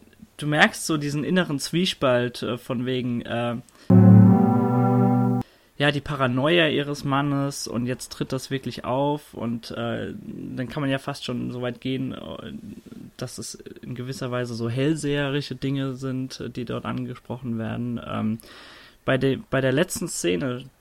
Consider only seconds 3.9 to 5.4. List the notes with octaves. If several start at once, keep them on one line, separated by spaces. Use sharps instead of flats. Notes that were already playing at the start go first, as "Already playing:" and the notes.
Already playing: A2 F#3 A3 C4
B2 G3 B3